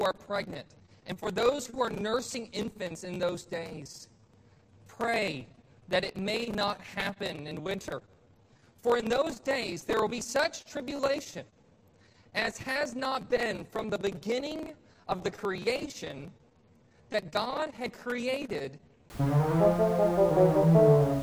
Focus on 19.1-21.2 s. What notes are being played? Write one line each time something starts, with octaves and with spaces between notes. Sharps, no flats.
C#3
D3
D#3
E3
F3 G#3
A3
G#3
G3
D#3
E3 F#3
D#3
G3
E3
D#3 A3
D3
C#3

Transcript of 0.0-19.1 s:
are pregnant, and for those who are nursing infants in those days. Pray that it may not happen in winter. For in those days there will be such tribulation as has not been from the beginning of the creation that God had created